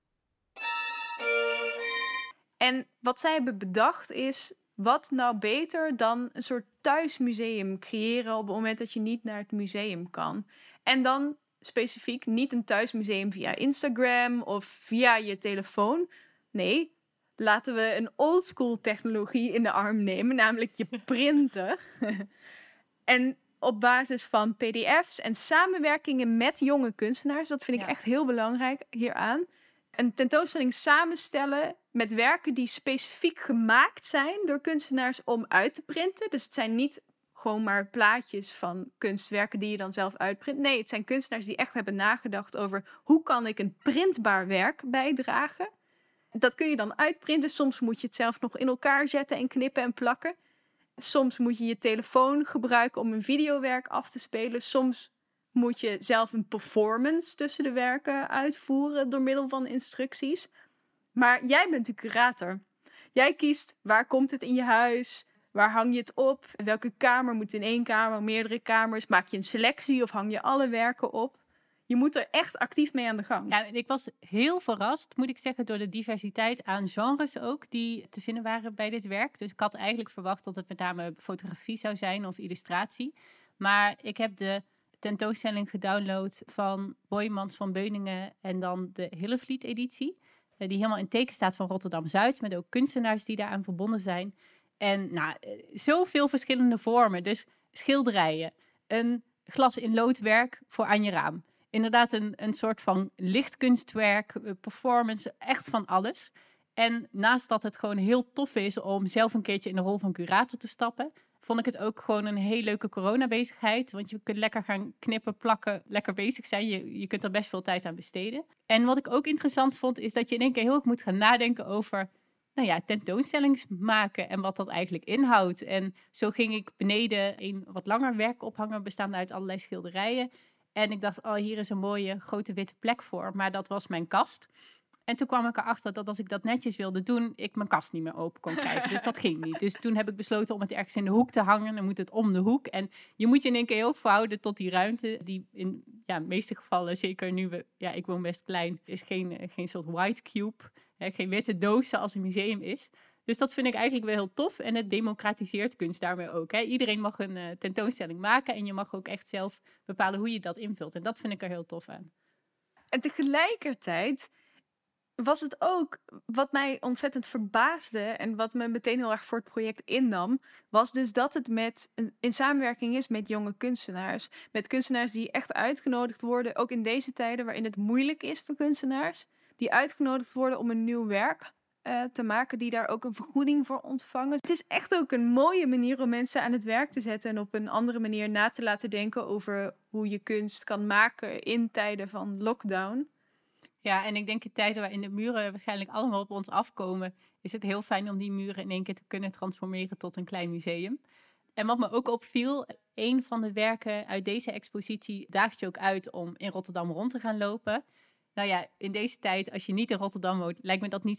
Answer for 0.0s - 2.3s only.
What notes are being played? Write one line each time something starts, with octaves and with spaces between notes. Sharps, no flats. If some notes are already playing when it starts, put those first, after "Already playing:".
A#5 E6 A6
A#3 A#4 D5 F6 D7
C6 A#6 D7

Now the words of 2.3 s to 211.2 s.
En wat zij hebben bedacht is, wat nou beter dan een soort thuismuseum creëren op het moment dat je niet naar het museum kan. En dan specifiek niet een thuismuseum via Instagram of via je telefoon. Nee, laten we een oldschool technologie in de arm nemen, namelijk je printer. en op basis van PDF's en samenwerkingen met jonge kunstenaars, dat vind ik Ja. echt heel belangrijk hieraan. Een tentoonstelling samenstellen met werken die specifiek gemaakt zijn door kunstenaars om uit te printen. Dus het zijn niet gewoon maar plaatjes van kunstwerken die je dan zelf uitprint. Nee, het zijn kunstenaars die echt hebben nagedacht over hoe kan ik een printbaar werk bijdragen. Dat kun je dan uitprinten. Soms moet je het zelf nog in elkaar zetten en knippen en plakken. Soms moet je je telefoon gebruiken om een videowerk af te spelen. Soms moet je zelf een performance tussen de werken uitvoeren door middel van instructies. Maar jij bent de curator. Jij kiest waar komt het in je huis, waar hang je het op, welke kamer moet in één kamer, meerdere kamers. Maak je een selectie of hang je alle werken op? Je moet er echt actief mee aan de gang. Ik was heel verrast, moet ik zeggen, door de diversiteit aan genres ook die te vinden waren bij dit werk. Dus ik had eigenlijk verwacht dat het met name fotografie zou zijn of illustratie. Maar ik heb de tentoonstelling gedownload van Boymans van Beuningen en dan de Hillevliet-editie. eh, Die helemaal in teken staat van Rotterdam-Zuid, met ook kunstenaars die daaraan verbonden zijn. En nou, eh, zoveel verschillende vormen. Dus schilderijen, een glas in loodwerk voor aan je raam. Inderdaad, een, een soort van lichtkunstwerk, eh, performance, echt van alles. En naast dat het gewoon heel tof is om zelf een keertje in de rol van curator te stappen, vond ik het ook gewoon een heel leuke coronabezigheid. Want je kunt lekker gaan knippen, plakken, lekker bezig zijn. Je, je kunt er best veel tijd aan besteden. En wat ik ook interessant vond, is dat je in één keer heel erg moet gaan nadenken over nou ja, tentoonstellings maken en wat dat eigenlijk inhoudt. En zo ging ik beneden een wat langer werk ophangen, bestaande uit allerlei schilderijen. En ik dacht, oh, hier is een mooie grote witte plek voor. Maar dat was mijn kast. En toen kwam ik erachter dat als ik dat netjes wilde doen, ik mijn kast niet meer open kon krijgen. Dus dat ging niet. Dus toen heb ik besloten om het ergens in de hoek te hangen. Dan moet het om de hoek. En je moet je in één keer heel verhouden tot die ruimte. Die in ja, de meeste gevallen, zeker nu we, ja, ik woon best klein, is geen, geen soort white cube. Hè, geen witte dozen als een museum is. Dus dat vind ik eigenlijk wel heel tof. En het democratiseert kunst daarmee ook. Hè. Iedereen mag een uh, tentoonstelling maken. En je mag ook echt zelf bepalen hoe je dat invult. En dat vind ik er heel tof aan. En tegelijkertijd was het ook wat mij ontzettend verbaasde en wat me meteen heel erg voor het project innam, was dus dat het met in samenwerking is met jonge kunstenaars, met kunstenaars die echt uitgenodigd worden, ook in deze tijden waarin het moeilijk is voor kunstenaars, die uitgenodigd worden om een nieuw werk uh, te maken, die daar ook een vergoeding voor ontvangen. Het is echt ook een mooie manier om mensen aan het werk te zetten en op een andere manier na te laten denken over hoe je kunst kan maken in tijden van lockdown. Ja, en ik denk in tijden waarin de muren waarschijnlijk allemaal op ons afkomen, is het heel fijn om die muren in één keer te kunnen transformeren tot een klein museum. En wat me ook opviel, een van de werken uit deze expositie daagt je ook uit om in Rotterdam rond te gaan lopen. Nou ja, in deze tijd, als je niet in Rotterdam woont, lijkt me dat niet